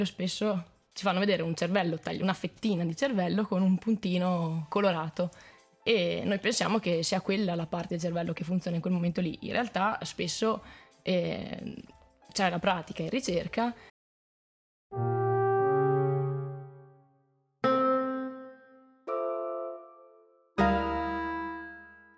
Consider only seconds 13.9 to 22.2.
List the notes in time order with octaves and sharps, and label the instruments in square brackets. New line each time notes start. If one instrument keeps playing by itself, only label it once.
[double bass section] A#2 [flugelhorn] G4
[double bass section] C#3
[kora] C4
[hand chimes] F4 A4 C5 E5 D6 E6
[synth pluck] D2 G3 D#6 [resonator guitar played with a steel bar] G#3 A#4 F5 [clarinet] E4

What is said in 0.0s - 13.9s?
spesso ci fanno vedere un cervello, una fettina di cervello con un puntino colorato e noi pensiamo che sia quella la parte del cervello che funziona in quel momento lì. In realtà spesso eh, c'è la pratica in ricerca